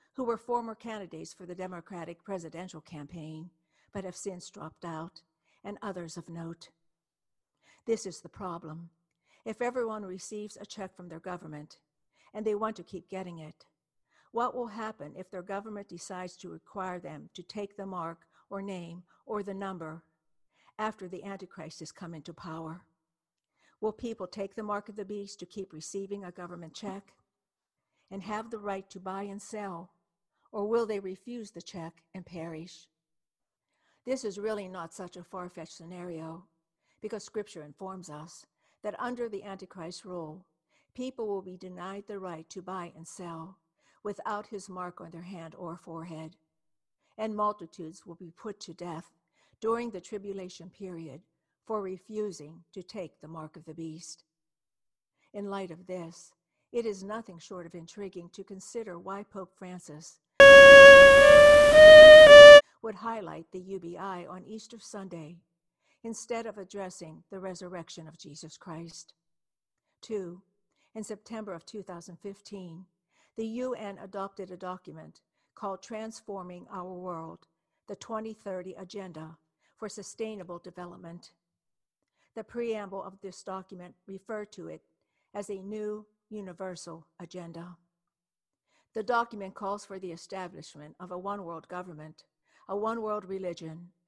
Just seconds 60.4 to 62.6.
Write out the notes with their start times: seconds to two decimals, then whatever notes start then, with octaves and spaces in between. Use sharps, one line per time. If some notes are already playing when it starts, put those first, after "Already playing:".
Already playing: C#5
61.21 D5
61.74 D#5
62.29 D5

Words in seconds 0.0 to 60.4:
who were former candidates for the Democratic presidential campaign but have since dropped out, and others of note. This is the problem. If everyone receives a check from their government and they want to keep getting it, what will happen if their government decides to require them to take the mark or name or the number after the Antichrist has come into power? Will people take the mark of the beast to keep receiving a government check and have the right to buy and sell? Or will they refuse the check and perish? This is really not such a far fetched scenario because scripture informs us that under the Antichrist rule, people will be denied the right to buy and sell without his mark on their hand or forehead, and multitudes will be put to death during the tribulation period for refusing to take the mark of the beast. In light of this, it is nothing short of intriguing to consider why Pope Francis